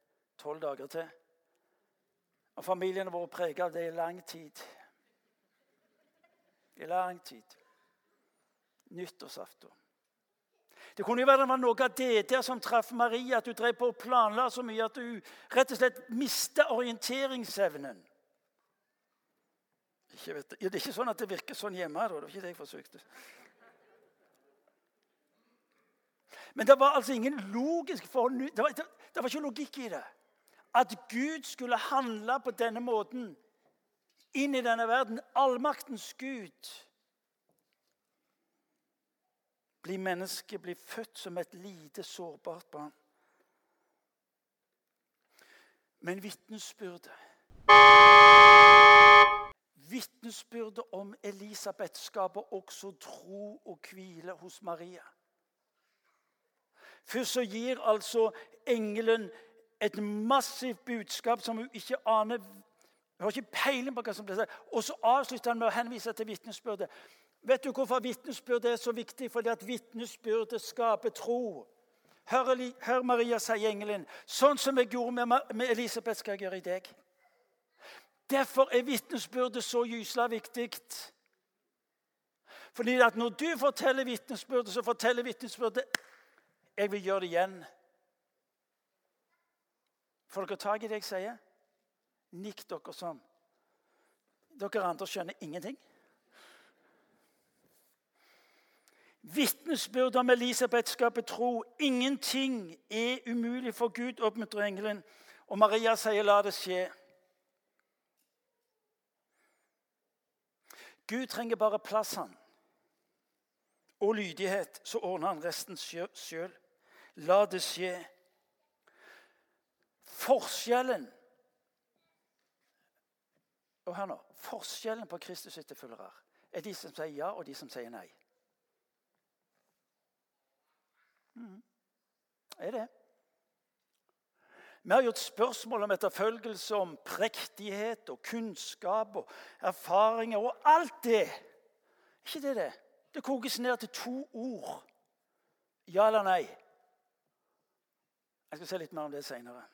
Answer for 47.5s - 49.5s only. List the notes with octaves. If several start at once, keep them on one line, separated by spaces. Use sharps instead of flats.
G#4 D5 C6 C#6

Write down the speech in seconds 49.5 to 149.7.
Vitnesbyrdet om Elisabeth skaper også tro og hvile hos Maria. Først så gir altså engelen et massivt budskap som hun ikke aner Hun har ikke peiling på hva som blir sagt. Og så avslutter han med å henvise til vitnesbyrdet. Vet du hvorfor vitnesbyrdet er så viktig? Fordi at vitnesbyrdet skaper tro. Hør, hør Maria, sier engelen. Sånn som jeg gjorde med, Elisabeth, skal jeg gjøre i deg. Derfor er vitnesbyrdet så gysla viktig. Fordi at når du forteller vitnesbyrdet, så forteller vitnesbyrdet Jeg vil gjøre det igjen. Får dere tak i det jeg sier? Nikk dere sånn. Dere andre skjønner ingenting. Vitnesbyrd om Elisabeth skaper tro. Ingenting er umulig for Gud, oppmuntrer engelen. Og Maria sier, 'La det skje'. Gud trenger bare plass han. og lydighet, så ordner han resten sjøl. La det skje. Forskjellen og hør nå, Forskjellen på Kristus' etterfølgere er de som sier ja, og de som sier nei. Mm. Er det. Vi har gjort spørsmål om etterfølgelse, om prektighet og kunnskap og erfaringer og alt det. ikke det det? Det kokes ned til to ord. Ja eller nei. Jeg skal se litt mer om det seinere.